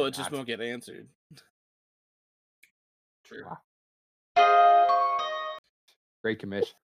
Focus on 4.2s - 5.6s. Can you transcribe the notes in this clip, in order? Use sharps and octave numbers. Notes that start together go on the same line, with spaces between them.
F4 G#4 C5 D#5
C#6
D#5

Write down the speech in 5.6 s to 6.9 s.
Great commission.